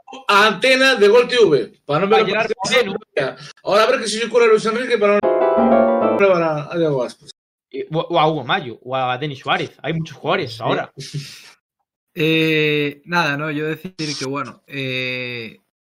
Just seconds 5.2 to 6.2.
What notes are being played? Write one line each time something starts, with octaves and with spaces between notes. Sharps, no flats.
E3 D#4 F4 F#4 G#4 C5
G4 G#4 B4 E5 F#5
D2 A#3 C#4 A#4 F5 G5
D4 F4 C5 C#5 F5
B4
A2 D#4 E4 A4 D5 E6